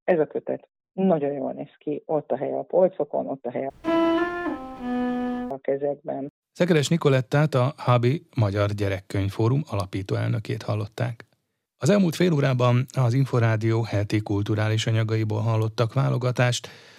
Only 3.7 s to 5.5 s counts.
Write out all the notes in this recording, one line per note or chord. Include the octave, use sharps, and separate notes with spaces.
E4
F4
C4
B3